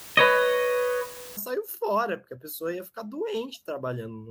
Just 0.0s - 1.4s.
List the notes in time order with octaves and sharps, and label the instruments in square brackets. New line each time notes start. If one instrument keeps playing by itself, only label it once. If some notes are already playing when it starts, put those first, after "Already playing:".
[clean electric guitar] B4 C#5 D#5